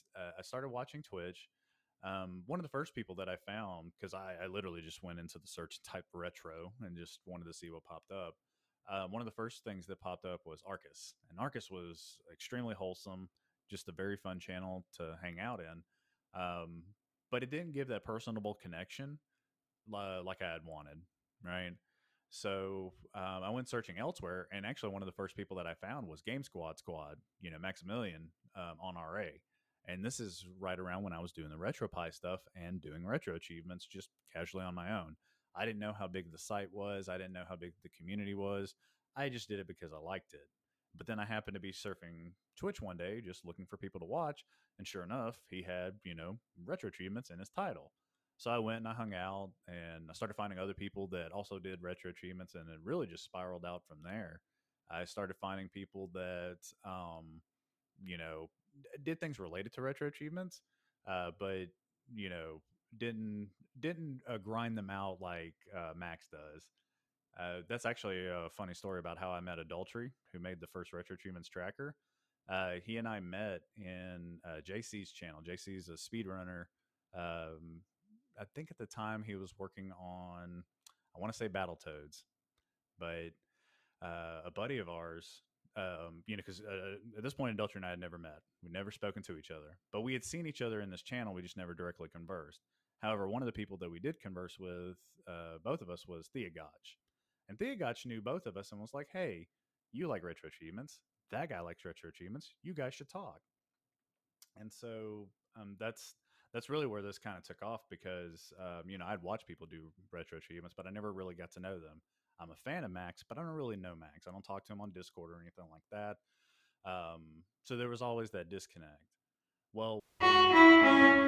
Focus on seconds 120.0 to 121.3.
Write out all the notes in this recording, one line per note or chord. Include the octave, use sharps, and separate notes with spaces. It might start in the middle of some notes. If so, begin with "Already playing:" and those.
F#4
E4
C#4